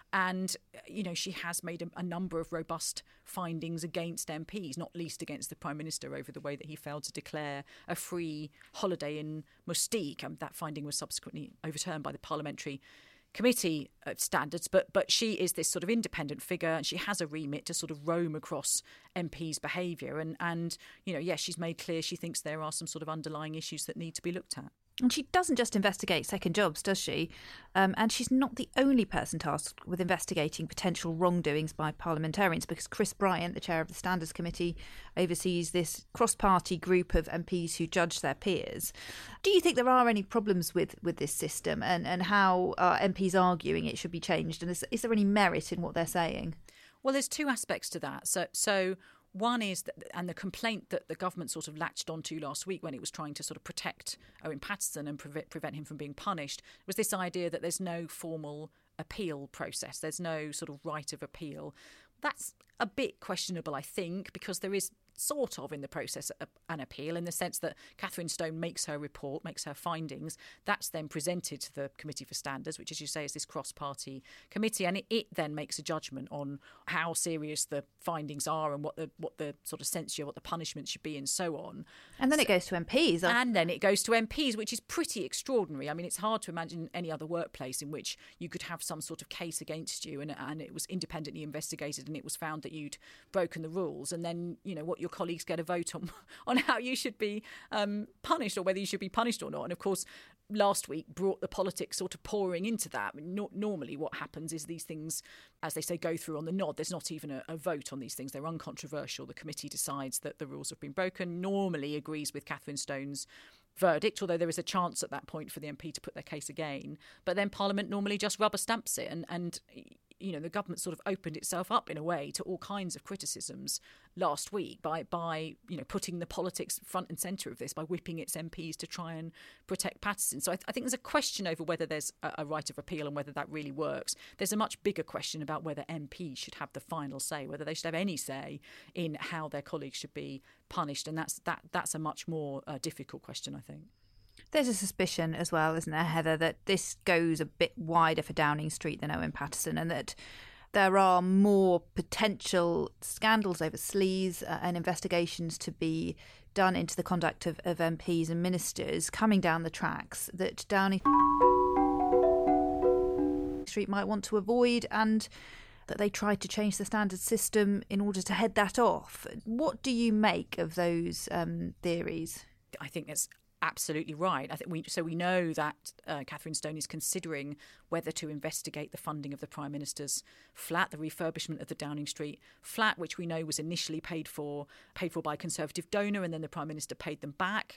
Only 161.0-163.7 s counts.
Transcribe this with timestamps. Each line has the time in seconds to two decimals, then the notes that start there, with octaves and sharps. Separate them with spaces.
161.05 D4 C#6
161.13 B5
161.19 C#6
161.41 F#4 B4 B5
161.76 D4 G5
162.00 F#5
162.12 F#4 B4
162.23 E5
162.46 D4 F#5
162.82 F#4 B4
163.18 D4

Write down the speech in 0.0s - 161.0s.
And, you know, she has made a, a number of robust findings against MPs, not least against the Prime Minister over the way that he failed to declare a free holiday in Mustique. Um, that finding was subsequently overturned by the parliamentary committee of standards, but but she is this sort of independent figure, and she has a remit to sort of roam across MPs' behaviour, and and you know, yes, she's made clear she thinks there are some sort of underlying issues that need to be looked at. And she doesn't just investigate second jobs, does she? Um, and she's not the only person tasked with investigating potential wrongdoings by parliamentarians, because Chris Bryant, the chair of the Standards Committee, oversees this cross party group of MPs who judge their peers. Do you think there are any problems with, with this system and, and how are MPs arguing it should be changed? And is, is there any merit in what they're saying? Well, there's two aspects to that. So, so One is that, and the complaint that the government sort of latched onto last week when it was trying to sort of protect Owen Paterson and prevent, prevent him from being punished was this idea that there's no formal appeal process. There's no sort of right of appeal. That's a bit questionable, I think, because there is sort of in the process an appeal in the sense that Kathryn Stone makes her report, makes her findings. That's then presented to the Committee for Standards, which, as you say, is this cross party committee. And it, it, then makes a judgment on how serious the findings are and what the, what the sort of censure, what the punishment should be, and so on. And then so, it goes to MPs. And then it goes to MPs, which is pretty extraordinary. I mean, it's hard to imagine any other workplace in which you could have some sort of case against you and, and it was independently investigated and it was found that you'd broken the rules. And then, you know, what your colleagues get a vote on on how you should be um, punished or whether you should be punished or not. And of course, last week brought the politics sort of pouring into that. No, normally, what happens is these things, as they say, go through on the nod. There's not even a, a, vote on these things. They're uncontroversial. The committee decides that the rules have been broken, normally agrees with Kathryn Stone's verdict, although there is a chance at that point for the MP to put their case again. But then Parliament normally just rubber stamps it. And, and you know the government sort of opened itself up in a way to all kinds of criticisms last week by by you know putting the politics front and centre of this by whipping its MPs to try and protect Paterson. So I, th- I think there's a question over whether there's a, a, right of appeal and whether that really works. There's a much bigger question about whether MPs should have the final say, whether they should have any say in how their colleagues should be punished, and that's that that's a much more uh, difficult question, I think. There's a suspicion as well, isn't there, Heather, that this goes a bit wider for Downing Street than Owen Paterson and that there are more potential scandals over sleaze uh, and investigations to be done into the conduct of, of MPs and ministers coming down the tracks that Downing